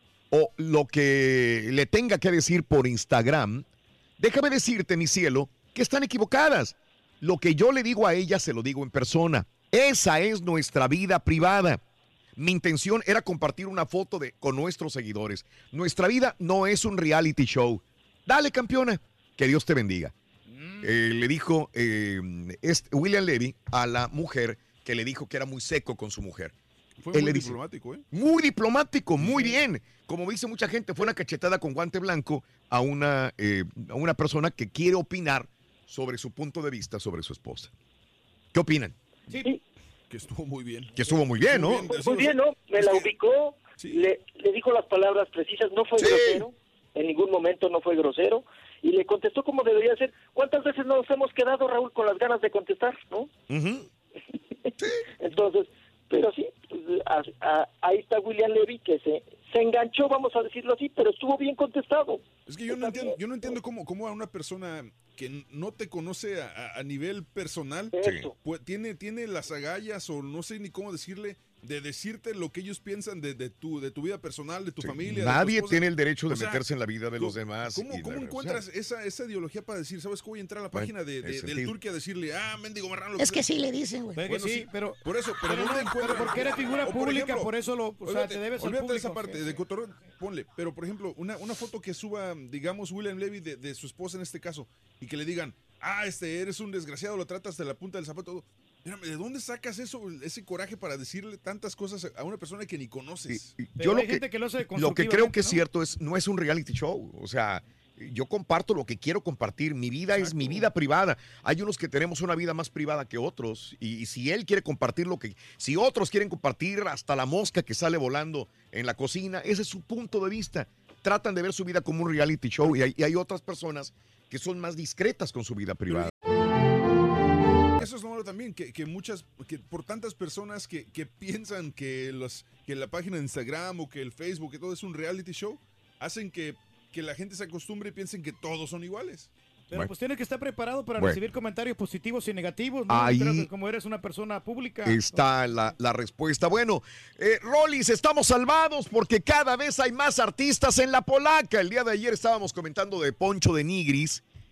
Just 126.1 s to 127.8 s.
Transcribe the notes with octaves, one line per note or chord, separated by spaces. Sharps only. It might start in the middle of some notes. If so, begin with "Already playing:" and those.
F2 E3 A3 A4
C3 F3 A3 G4
F2 E3 A#3 F4
E2 D3 A3 G4
E2 D3 G3 A#3 A4